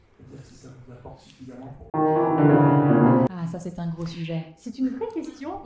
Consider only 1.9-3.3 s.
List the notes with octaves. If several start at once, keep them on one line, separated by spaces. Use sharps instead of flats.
D#3
E3
D#3
D3
C#3
A#2
B2
C3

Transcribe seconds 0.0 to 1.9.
Si ça vous apporte suffisamment pour.